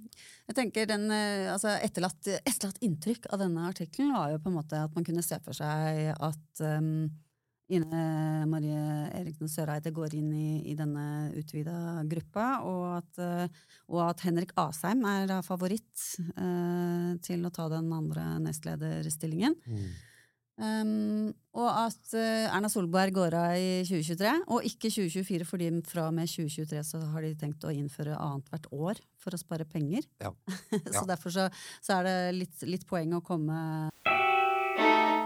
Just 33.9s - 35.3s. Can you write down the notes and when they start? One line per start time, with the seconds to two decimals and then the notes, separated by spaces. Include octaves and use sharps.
34.06 F#4 G4 E5
34.76 A3 D#4